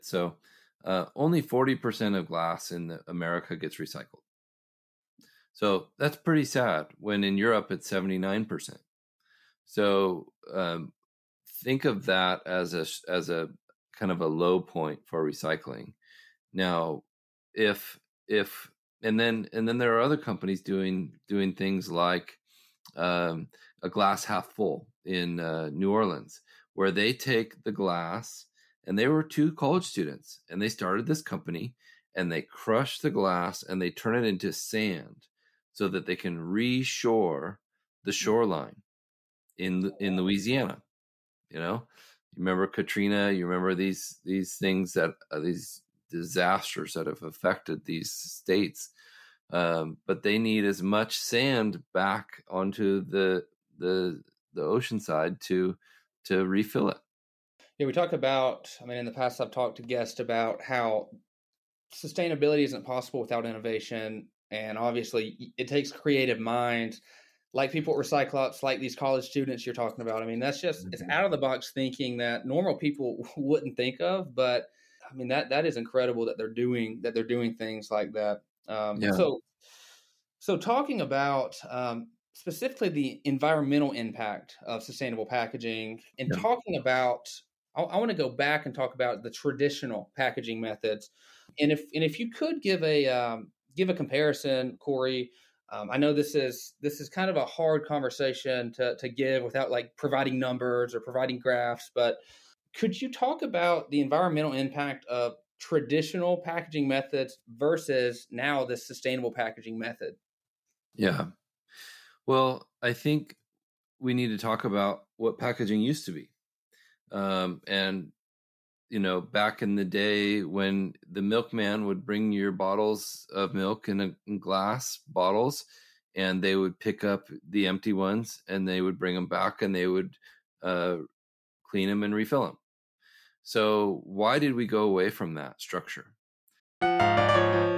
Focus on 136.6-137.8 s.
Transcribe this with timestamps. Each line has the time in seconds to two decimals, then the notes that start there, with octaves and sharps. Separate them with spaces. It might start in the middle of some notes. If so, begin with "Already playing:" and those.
136.81 F3 F#5
137.00 G#2 F5
137.17 G#2 D5
137.29 D5
137.34 F3 C#5
137.53 F3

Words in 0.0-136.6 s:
So uh, only forty percent of glass in America gets recycled. So that's pretty sad when in Europe it's 79%. So um, think of that as a, as a kind of a low point for recycling. Now, if, if, and then, and then there are other companies doing, doing things like um, a glass half full in uh, New Orleans, where they take the glass and they were two college students and they started this company and they crush the glass and they turn it into sand so that they can reshore the shoreline in in Louisiana. You know, you remember Katrina. You remember these these things that uh, these disasters that have affected these states. Um, but they need as much sand back onto the the the ocean side to to refill it. Yeah, we talk about. I mean, in the past, I've talked to guests about how sustainability isn't possible without innovation, and obviously, it takes creative minds, like people at Recyclops, like these college students you're talking about. I mean, that's just mm-hmm. it's out of the box thinking that normal people wouldn't think of. But I mean, that that is incredible that they're doing that they're doing things like that. Um, yeah. So, so talking about um, specifically the environmental impact of sustainable packaging, and yeah. talking about I, I want to go back and talk about the traditional packaging methods, and if and if you could give a um, give a comparison, Cory. Um, I know this is this is kind of a hard conversation to to give without like providing numbers or providing graphs, but Could you talk about the environmental impact of traditional packaging methods versus now the sustainable packaging method? Yeah. Well, I think we need to talk about what packaging used to be. Um, and, you know, back in the day when the milkman would bring your bottles of milk in, a, in glass bottles and they would pick up the empty ones and they would bring them back and they would uh, clean them and refill them. So, why did we go away from that structure?